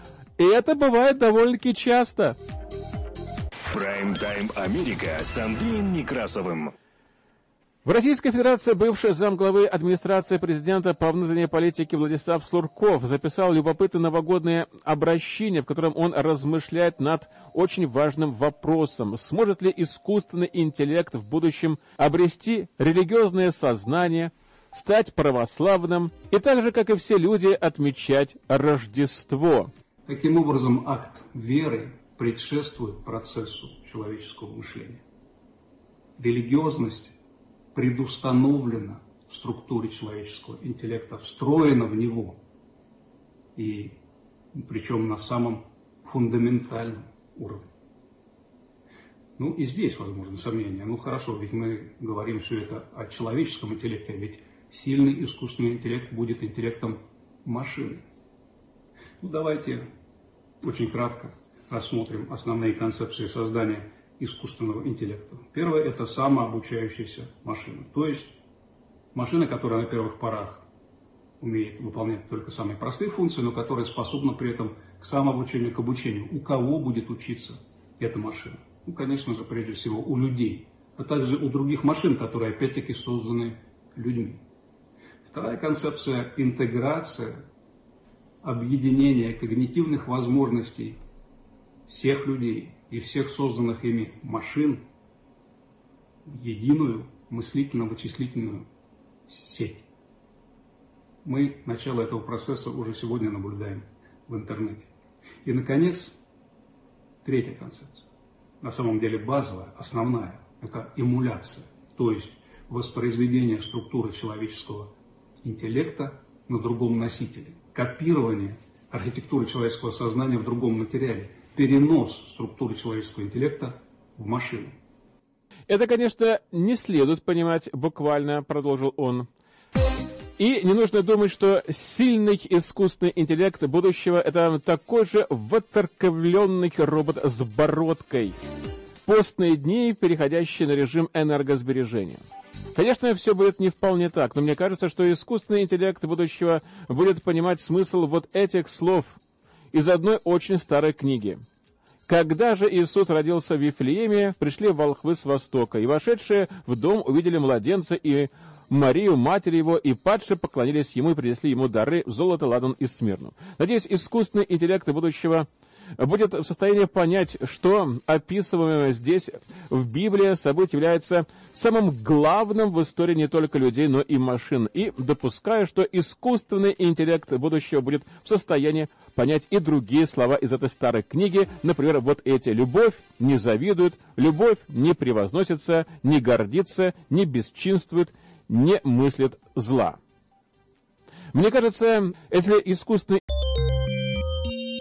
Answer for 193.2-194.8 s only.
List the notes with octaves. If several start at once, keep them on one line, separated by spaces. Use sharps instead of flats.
C2 D5
C5
C3 A#4
C5
G3
D#2
A#3